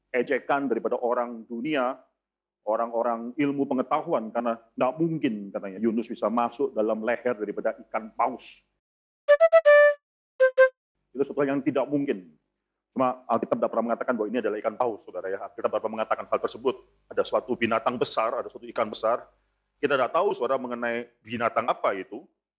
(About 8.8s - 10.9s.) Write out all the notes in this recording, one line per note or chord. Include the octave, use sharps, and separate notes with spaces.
D5
E5
E5
D5
C5
C5